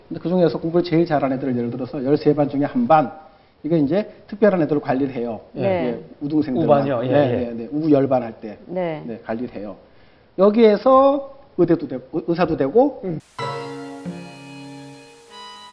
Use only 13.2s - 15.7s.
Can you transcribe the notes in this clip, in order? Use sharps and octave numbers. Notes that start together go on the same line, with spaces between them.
C#3 C#4 F4 A#4 F5 B5 E6 B6
F3 D5 G#5
G#3 B5